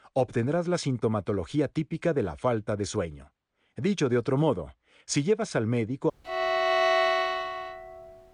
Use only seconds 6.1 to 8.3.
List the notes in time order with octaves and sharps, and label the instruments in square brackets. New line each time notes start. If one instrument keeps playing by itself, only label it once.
[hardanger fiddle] F#4 E5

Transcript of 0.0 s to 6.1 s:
obtendrás la sintomatología típica de la falta de sueño. Dicho de otro modo, si llevas al médico